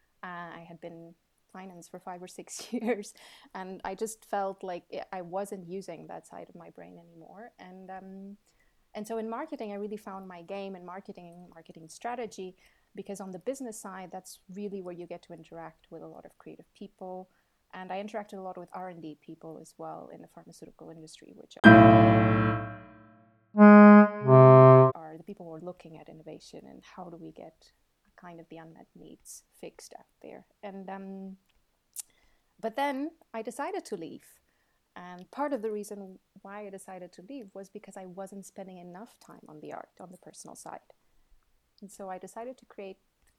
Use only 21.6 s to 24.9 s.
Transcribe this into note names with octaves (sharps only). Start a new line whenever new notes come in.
B1 A2 G6
G#3
C3